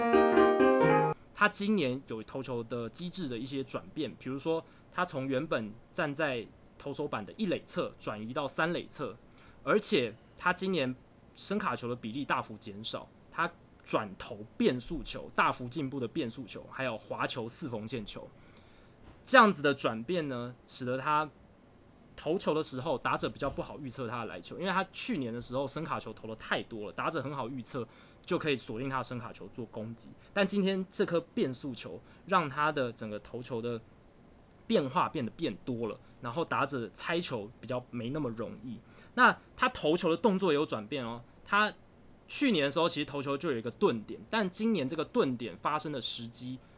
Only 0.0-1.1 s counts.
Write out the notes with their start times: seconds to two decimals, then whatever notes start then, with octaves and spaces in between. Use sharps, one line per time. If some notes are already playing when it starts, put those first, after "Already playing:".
Already playing: A#3
0.13 D#4 G4
0.32 F4
0.36 D#4 G4
0.60 C4 G4
0.81 D#3 A#4
0.90 G#4